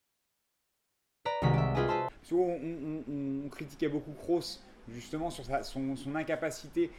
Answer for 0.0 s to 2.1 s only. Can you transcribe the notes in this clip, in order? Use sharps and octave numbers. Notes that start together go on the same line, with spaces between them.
B4 D5 A#5
C2 D#3 G#3 F#4 B6
D5 E5
F4 G#4 B4 D5 D#5 G#5
B4 C5 E5 A5 C6